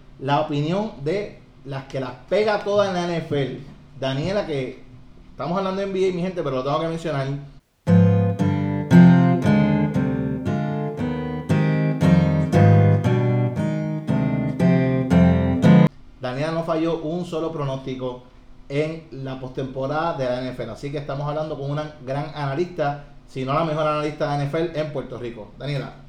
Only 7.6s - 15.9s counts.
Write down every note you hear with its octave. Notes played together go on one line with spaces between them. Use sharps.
G#2 F3 B3 F4
G2 D3 G3 D4
C3 F3 C4 F4
D#2 D3 G#3 D4
D2 C3 G3
D3 G#3 D4 F4
D#2 D#3 B3
D#3 G#3 C4 G4
F2 D#3 G3 C4 D#4
G#2 D#3 G3 B3 F4
B2 G3 D4
D#3 G#3 B3 D#4
D2 C3 D#3 G#3 D4
D2 C3 F3 C4 G4
F2 C3 G3 C4
D3 F3 G#3 B3